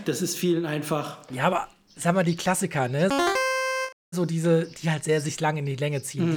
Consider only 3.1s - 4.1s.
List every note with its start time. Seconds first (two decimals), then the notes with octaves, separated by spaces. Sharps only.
3.11 C#4
3.19 F4
3.27 G4
3.35 C5